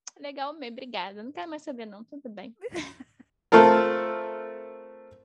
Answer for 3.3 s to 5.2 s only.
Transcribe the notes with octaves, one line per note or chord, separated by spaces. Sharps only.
A3 C4 F4 A4 A#4